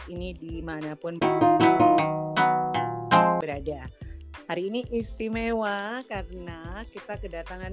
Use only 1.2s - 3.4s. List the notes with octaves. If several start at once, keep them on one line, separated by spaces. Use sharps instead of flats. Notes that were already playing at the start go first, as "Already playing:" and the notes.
D#3 E4 F#4
D#4 F4
F#3 B3 E4 F#4
D#4 F4
D#3
F#3 B3
A#2
F3 G#3 C4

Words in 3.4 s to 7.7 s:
berada. Hari ini istimewa karena kita kedatangan